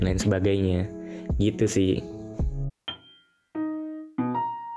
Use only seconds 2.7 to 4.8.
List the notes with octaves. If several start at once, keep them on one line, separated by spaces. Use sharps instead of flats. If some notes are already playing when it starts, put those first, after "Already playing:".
G7
D#4
B2
A#5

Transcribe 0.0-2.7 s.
lain sebagainya. Gitu sih.